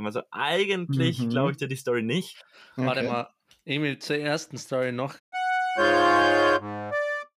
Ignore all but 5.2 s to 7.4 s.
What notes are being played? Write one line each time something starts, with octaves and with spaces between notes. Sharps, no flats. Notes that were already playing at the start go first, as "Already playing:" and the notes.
F#5
G#2 G#3 F4 C#5 G6
G#2
D5